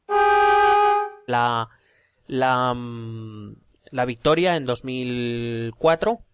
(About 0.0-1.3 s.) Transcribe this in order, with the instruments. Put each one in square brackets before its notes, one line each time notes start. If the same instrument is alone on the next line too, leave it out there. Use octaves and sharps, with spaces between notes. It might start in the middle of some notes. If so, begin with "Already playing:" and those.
[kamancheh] G4 G5 [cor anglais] G#4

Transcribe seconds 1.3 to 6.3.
la, la, mm, la victoria en 2004,